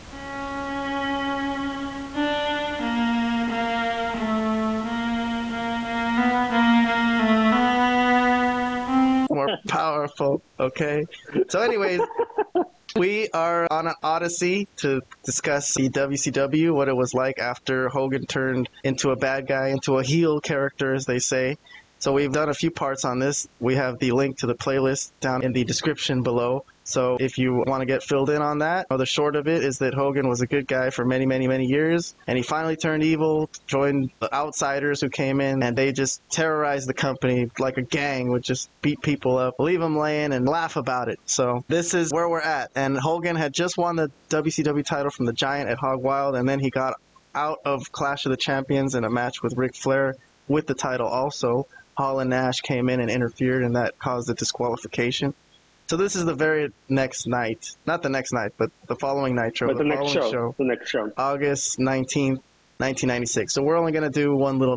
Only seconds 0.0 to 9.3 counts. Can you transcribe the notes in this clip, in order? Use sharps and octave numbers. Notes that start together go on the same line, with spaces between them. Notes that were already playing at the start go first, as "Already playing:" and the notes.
C#4
D4
A#3
A#3
A3
A#3
A#3
A#3
B3
A#3
A#3
A3
B3
C4